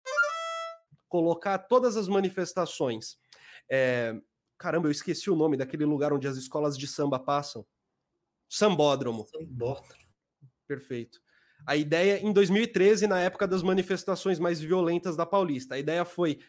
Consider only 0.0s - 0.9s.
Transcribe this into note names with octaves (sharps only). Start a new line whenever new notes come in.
C5
D5
F6
D5
E5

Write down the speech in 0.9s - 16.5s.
colocar todas as manifestações. É... Caramba, eu esqueci o nome daquele lugar onde as escolas de samba passam. Sambódromo. Sambódromo. Perfeito. A ideia, em 2013, na época das manifestações mais violentas da Paulista, a ideia foi